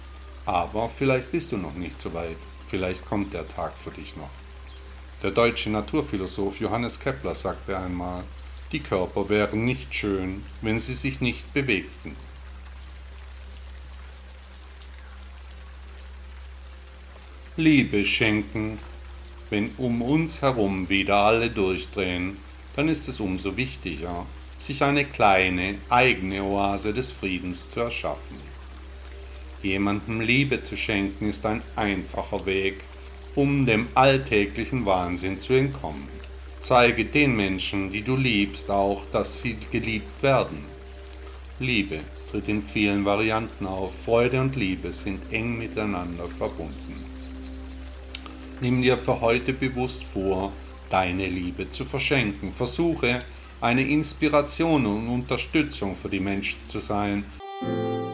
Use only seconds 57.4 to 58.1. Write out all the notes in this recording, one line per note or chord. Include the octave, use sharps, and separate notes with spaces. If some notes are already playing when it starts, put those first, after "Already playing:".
Already playing: G4
A2 F3 C4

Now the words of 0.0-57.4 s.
Aber vielleicht bist du noch nicht so weit, vielleicht kommt der Tag für dich noch. Der deutsche Naturphilosoph Johannes Kepler sagte einmal, die Körper wären nicht schön, wenn sie sich nicht bewegten. Liebe schenken. Wenn um uns herum wieder alle durchdrehen, dann ist es umso wichtiger, sich eine kleine eigene Oase des Friedens zu erschaffen. Jemandem Liebe zu schenken ist ein einfacher Weg, um dem alltäglichen Wahnsinn zu entkommen. Zeige den Menschen, die du liebst, auch, dass sie geliebt werden. Liebe tritt in vielen Varianten auf. Freude und Liebe sind eng miteinander verbunden. Nimm dir für heute bewusst vor, deine Liebe zu verschenken. Versuche, eine Inspiration und Unterstützung für die Menschen zu sein,